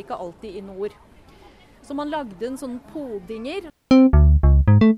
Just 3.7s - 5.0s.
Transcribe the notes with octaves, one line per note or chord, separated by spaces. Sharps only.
C4
D2
C#2
G#2
A3